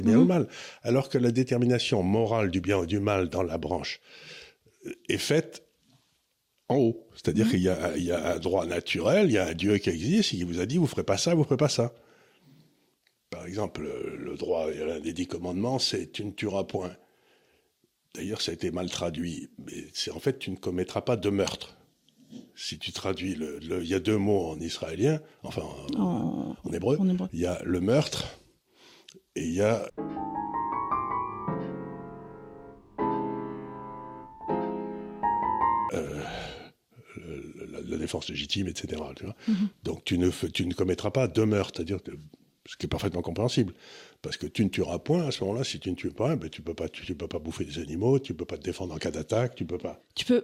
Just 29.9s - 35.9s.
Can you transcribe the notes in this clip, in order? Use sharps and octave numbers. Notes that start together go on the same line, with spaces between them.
D#3 G#3 C#4 E4 G#4
G5 A5
G#5 A#5
A#5 C6
B5 C#6
C6 D6
B5 C#6
C#3 F#3 A3 C4 E4
C3 E3 G#3 C#4 A5 B5
A5
F3 G#3 C4 E4 G#5 A#5
G#5 A#5
A5 B5
A#5 C6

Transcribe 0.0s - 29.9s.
bien ou mhm. mal. Alors que la détermination morale du bien ou du mal dans la branche euh, est faite en haut. C'est-à-dire mhm. qu'il y a, il y a un droit naturel, il y a un Dieu qui existe, il vous a dit vous ferez pas ça, vous ferez pas ça. Par exemple, le droit, l'un des dix commandements, c'est tu ne tueras point. D'ailleurs, ça a été mal traduit, mais c'est en fait tu ne commettras pas de meurtre. Si tu traduis le, il y a deux mots en israélien, enfin en, hébreu, en hébreu. il y a le meurtre et il y a